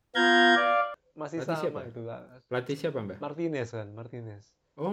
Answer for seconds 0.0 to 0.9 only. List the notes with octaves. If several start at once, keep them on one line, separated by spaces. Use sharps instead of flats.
B3 F4 F5 A#5 G6 G#6
D5 F5